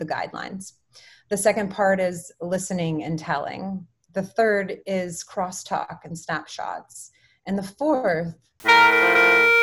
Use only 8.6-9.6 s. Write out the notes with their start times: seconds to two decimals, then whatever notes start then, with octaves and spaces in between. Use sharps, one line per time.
8.65 A2 A#4
8.90 A#4
9.01 F3
9.13 A#4